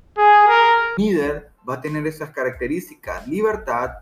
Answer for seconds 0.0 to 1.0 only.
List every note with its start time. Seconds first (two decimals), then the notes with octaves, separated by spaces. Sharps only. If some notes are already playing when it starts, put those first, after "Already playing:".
0.18 G#4
0.48 A#4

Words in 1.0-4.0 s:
líder va a tener esas características, libertad,